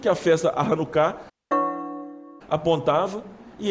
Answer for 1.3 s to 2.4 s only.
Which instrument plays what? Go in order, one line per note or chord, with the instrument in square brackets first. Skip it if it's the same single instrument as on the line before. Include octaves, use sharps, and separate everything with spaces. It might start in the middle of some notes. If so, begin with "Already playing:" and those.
[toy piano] D4 E4 B4 C#5 F#5 C#6